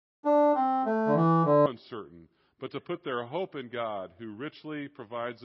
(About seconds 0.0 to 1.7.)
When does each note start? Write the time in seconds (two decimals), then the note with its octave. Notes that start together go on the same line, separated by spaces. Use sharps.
0.25 D4
0.55 C4
0.86 A3
1.07 D3
1.15 E3
1.45 D3